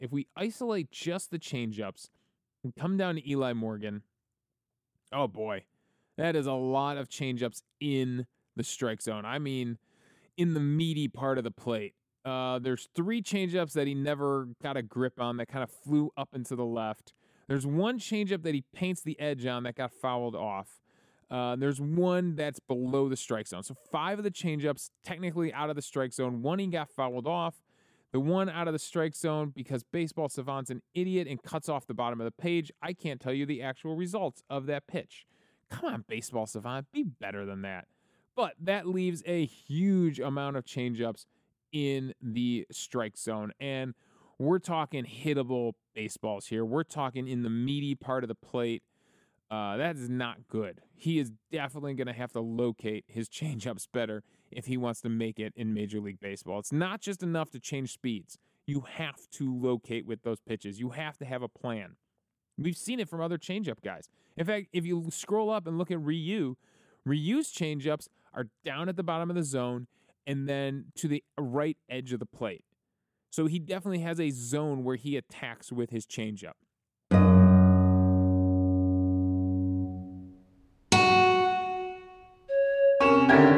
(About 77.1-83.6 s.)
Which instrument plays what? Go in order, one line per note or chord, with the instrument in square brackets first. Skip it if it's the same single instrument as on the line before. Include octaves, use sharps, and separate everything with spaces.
[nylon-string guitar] F#2 D#5
[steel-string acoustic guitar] F#4
[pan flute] C#5
[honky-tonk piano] C3 C#4 [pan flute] A#4 [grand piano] C#6 E7
[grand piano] D3 D#3 C#4 [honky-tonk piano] G4 A#4 G#6 [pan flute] E5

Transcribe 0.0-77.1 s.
If we isolate just the changeups and come down to Eli Morgan, oh boy, that is a lot of changeups in the strike zone. I mean, in the meaty part of the plate. Uh, there's three changeups that he never got a grip on that kind of flew up into the left. There's one changeup that he paints the edge on that got fouled off. Uh, there's one that's below the strike zone. So five of the changeups technically out of the strike zone. One he got fouled off. The one out of the strike zone because baseball savant's an idiot and cuts off the bottom of the page. I can't tell you the actual results of that pitch. Come on, baseball savant, be better than that. But that leaves a huge amount of changeups in the strike zone. And we're talking hittable baseballs here. We're talking in the meaty part of the plate. Uh, that is not good. He is definitely going to have to locate his changeups better if he wants to make it in Major League Baseball. It's not just enough to change speeds. You have to locate with those pitches. You have to have a plan. We've seen it from other changeup guys. In fact, if you scroll up and look at Ryu, Ryu's changeups are down at the bottom of the zone and then to the right edge of the plate. So he definitely has a zone where he attacks with his changeup.